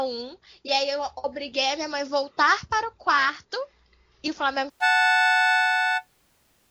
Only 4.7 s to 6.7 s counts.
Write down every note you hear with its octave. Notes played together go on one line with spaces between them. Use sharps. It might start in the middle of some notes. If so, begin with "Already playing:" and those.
F#5 A5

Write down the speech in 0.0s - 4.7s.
1 e aí eu obriguei a minha mãe a voltar para o quarto e o Flamengo